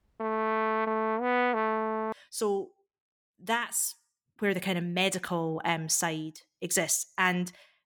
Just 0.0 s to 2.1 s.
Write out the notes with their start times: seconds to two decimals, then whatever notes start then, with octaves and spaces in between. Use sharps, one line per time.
0.21 A3
0.87 A3
1.21 B3
1.54 A3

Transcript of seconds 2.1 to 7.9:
So that's where the kind of medical um, side exists. And